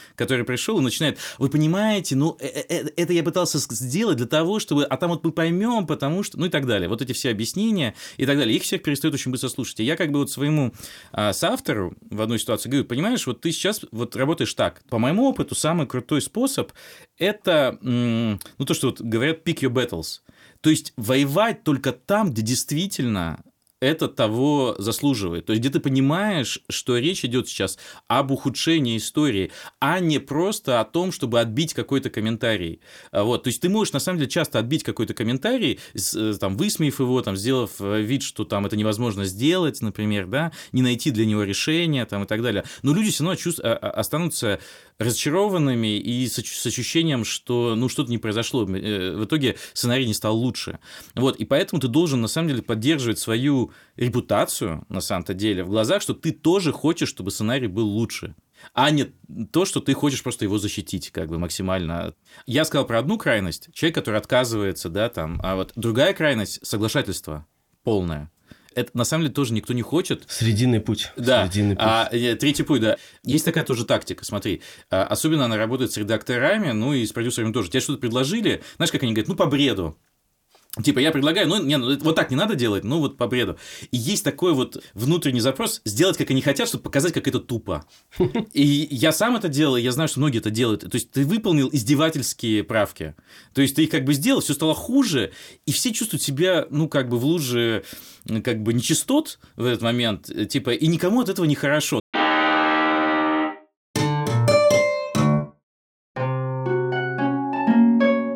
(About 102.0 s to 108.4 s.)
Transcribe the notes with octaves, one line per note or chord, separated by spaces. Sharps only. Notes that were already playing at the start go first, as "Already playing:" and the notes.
D#4 G4
D3
A#2
D5
C5
D2
C3
F#4
F#5
C#4
A5
A#3
C#5